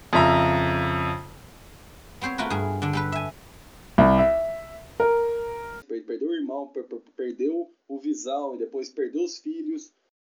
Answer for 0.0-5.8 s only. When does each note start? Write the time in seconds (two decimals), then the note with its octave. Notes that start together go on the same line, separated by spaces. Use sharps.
0.13 F2 C#3 E5 A#5
2.21 B3 C4 C5 C#5
2.38 A3 F4 F#4 A#4 B4
2.50 G2 G#4
2.82 D3 D4
2.93 G3 A4 B4
3.12 E5 G#5
3.98 C2
4.18 E5
5.00 A#4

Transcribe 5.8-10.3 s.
perdeu o irmão, perdeu o Visão e depois perdeu os filhos